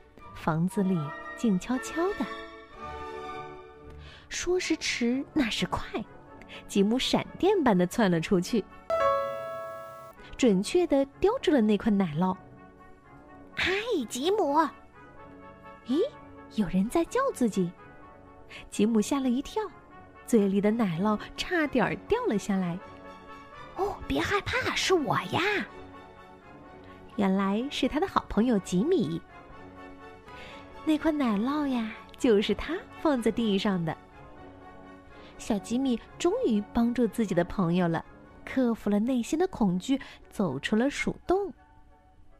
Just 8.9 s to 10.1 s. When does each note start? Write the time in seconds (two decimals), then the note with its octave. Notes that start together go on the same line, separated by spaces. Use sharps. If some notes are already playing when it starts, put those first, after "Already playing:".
Already playing: E5
9.00 C#5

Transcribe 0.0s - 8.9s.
房子里静悄悄的。说时迟，那时快，吉姆闪电般的窜了出去，